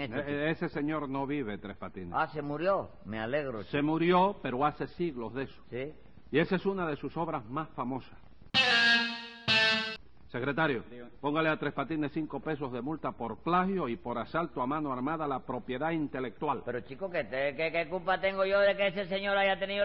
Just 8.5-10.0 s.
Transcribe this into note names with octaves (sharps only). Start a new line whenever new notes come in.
C4
B3
A#3
A3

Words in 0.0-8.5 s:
Este, chico? Eh, ese señor no vive Tres Patines. Ah, se murió. Me alegro. chico. Se murió, pero hace siglos de eso. Sí. Y esa es una de sus obras más famosas.